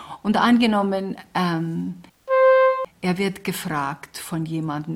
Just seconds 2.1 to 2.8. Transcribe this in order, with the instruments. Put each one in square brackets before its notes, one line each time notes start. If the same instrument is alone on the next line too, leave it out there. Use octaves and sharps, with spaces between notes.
[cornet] C5